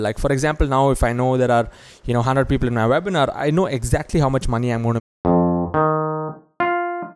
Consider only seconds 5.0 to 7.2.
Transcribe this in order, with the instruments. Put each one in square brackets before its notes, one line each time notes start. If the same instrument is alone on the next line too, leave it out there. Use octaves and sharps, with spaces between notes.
[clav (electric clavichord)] F2
D#3
F4